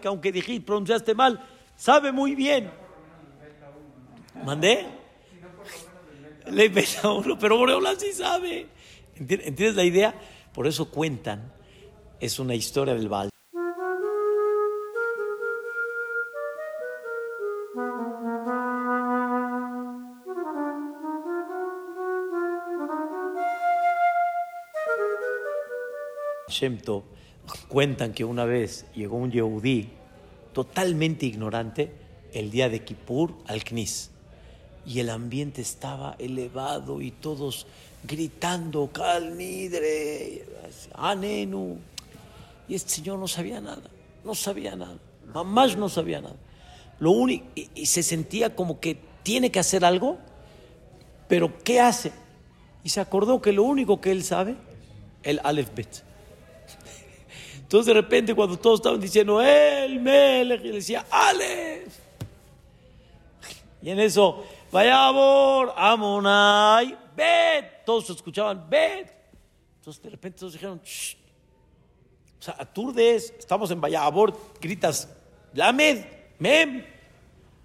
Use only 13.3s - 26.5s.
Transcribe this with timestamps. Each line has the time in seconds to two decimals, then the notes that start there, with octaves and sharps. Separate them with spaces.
13.53 F4
13.76 F#4
14.00 G#4
14.94 A#4
15.17 G#4
15.39 A#4
15.64 A#4
16.33 D5
16.56 D#5
16.80 B4
17.03 A#4
17.38 G#4
17.74 B3
17.97 A#3
18.20 A#3
18.44 B3
20.26 F#4
20.34 F4
20.44 D#4
20.53 D4
21.00 D#4
21.24 F4
21.48 F#4
21.87 F4
21.94 F#4
22.29 F4
22.64 F4
22.78 D4
22.88 D#4
23.11 F#4
23.34 F5
24.74 D#5
24.88 A#4
24.97 G#4
25.21 B4
25.44 D5
25.68 B4
25.91 D5
26.15 D5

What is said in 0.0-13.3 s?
que aunque dijiste, pronunciaste mal, sabe muy bien. ¿Mandé? Le inventa uno, pero Boreolam sí sabe. ¿Enti- ¿Entiendes la idea? Por eso cuentan, es una historia del Baal